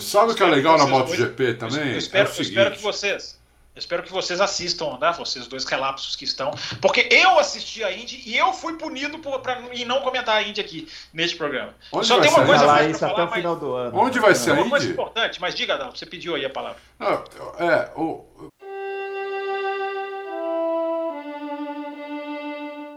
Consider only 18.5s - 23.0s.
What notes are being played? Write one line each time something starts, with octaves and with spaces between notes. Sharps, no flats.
G4
E4
D4
D4